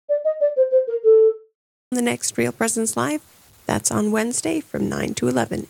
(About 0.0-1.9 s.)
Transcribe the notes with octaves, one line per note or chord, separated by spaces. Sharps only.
D5
D#5
D5
C5
C5
A#4
A4